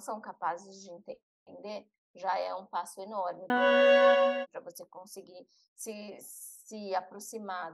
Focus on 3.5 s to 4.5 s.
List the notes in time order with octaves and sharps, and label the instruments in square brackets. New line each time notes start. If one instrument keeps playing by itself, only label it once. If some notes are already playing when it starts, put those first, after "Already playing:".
Already playing: [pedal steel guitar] B3
[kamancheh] C#5